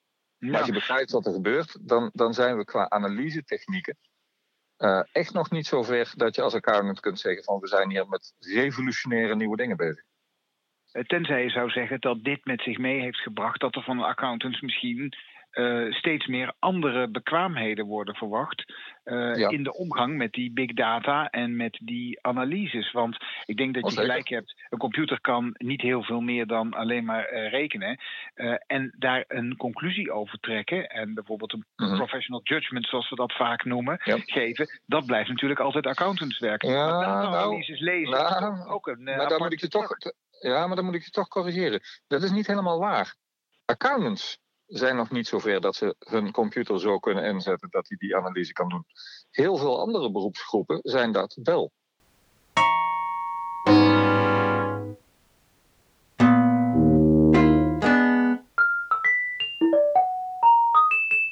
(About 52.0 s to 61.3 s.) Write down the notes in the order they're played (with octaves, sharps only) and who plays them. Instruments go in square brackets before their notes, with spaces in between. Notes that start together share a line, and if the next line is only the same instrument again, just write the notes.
[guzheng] E5 [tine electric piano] A#5 C#6
[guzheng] G#2 [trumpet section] G3 C#4 F4 [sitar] B3
[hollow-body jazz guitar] A#2 B3
[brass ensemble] D#2
[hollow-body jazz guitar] E4 F4 C5
G#3 B3 D4
[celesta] F6
E6
B6
F7
E4
D5
F#5
A#5
D#6
E7
E7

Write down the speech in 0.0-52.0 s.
Maar als je begrijpt wat er gebeurt, dan, dan zijn we qua analyse technieken uh, echt nog niet zo ver dat je als accountant kunt zeggen van we zijn hier met revolutionaire nieuwe dingen bezig. Eh, tenzij je zou zeggen dat dit met zich mee heeft gebracht dat er van accountants misschien uh, steeds meer andere bekwaamheden worden verwacht uh, ja. in de omgang met die big data en met die analyses. Want ik denk dat je oh, gelijk hebt, een computer kan niet heel veel meer dan alleen maar uh, rekenen en daar een conclusie over trekken en bijvoorbeeld een mm -hmm. professional judgment, zoals we dat vaak noemen, ja. geven. Dat blijft natuurlijk altijd accountantswerk. Ja, maar nou, analyses lezen nou, ook een. Maar dan moet ik je toch, ja, maar dan moet ik je toch corrigeren. Dat is niet helemaal waar. Accountants zijn nog niet zover dat ze hun computer zo kunnen inzetten dat hij die analyse kan doen. Heel veel andere beroepsgroepen zijn dat wel.